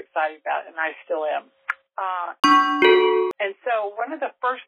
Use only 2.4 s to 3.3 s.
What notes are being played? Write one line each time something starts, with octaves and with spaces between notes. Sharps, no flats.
D4 C#6
F#4 A4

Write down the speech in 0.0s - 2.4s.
excited about, and I still am. Uh,